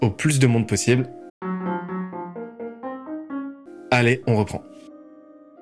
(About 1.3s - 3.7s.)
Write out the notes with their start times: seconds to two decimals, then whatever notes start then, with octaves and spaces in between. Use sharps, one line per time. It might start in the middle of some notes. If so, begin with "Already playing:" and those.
1.42 F#3
1.60 F#3
1.66 F3
1.88 F#3
2.12 F3
2.36 A#3
2.60 A#3
2.83 C4
3.06 D#4
3.30 C#4